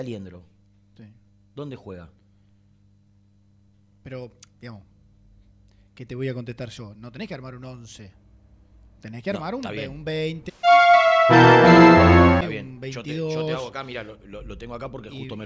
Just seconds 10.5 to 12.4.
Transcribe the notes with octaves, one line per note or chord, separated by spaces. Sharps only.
F5 C#6
E5
B2 E3 A#3 A5 G6
E2 F3 E4 A5 E6 C7
F2 C#5